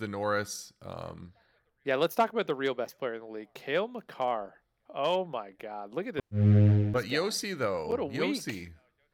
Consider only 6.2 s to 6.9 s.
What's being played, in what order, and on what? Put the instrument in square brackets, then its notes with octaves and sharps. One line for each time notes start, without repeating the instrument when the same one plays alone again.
[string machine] G#2